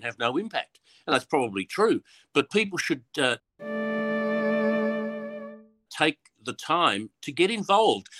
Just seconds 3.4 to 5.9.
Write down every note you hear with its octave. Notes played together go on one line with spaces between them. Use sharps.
A3 D5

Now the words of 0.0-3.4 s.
have no impact, and that's probably true. But people should uh,